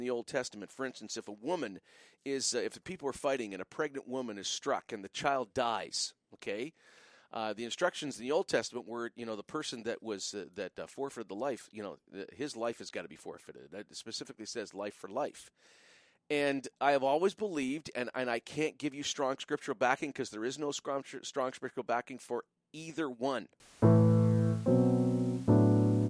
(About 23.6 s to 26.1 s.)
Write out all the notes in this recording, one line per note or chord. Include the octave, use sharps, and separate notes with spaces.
A2 E3 A3
B2 F#3 C4
A2 F#3 B3 D4